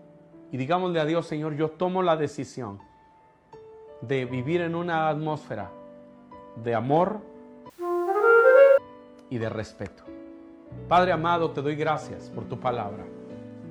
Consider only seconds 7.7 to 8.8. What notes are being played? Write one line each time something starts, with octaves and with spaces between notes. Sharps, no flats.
F4
G4
G#4
A#4
C5
C#5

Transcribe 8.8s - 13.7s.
y de respeto. Padre amado, te doy gracias por tu palabra.